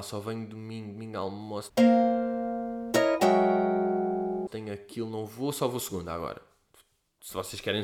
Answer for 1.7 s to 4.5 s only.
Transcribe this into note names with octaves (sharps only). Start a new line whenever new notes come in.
A#3 A#4 C5 F5
E4 A#4 C#5 D#5
F#3 G#3 F#4 A#4 E5 G5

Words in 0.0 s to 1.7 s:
só venho domingo, domingo almoço,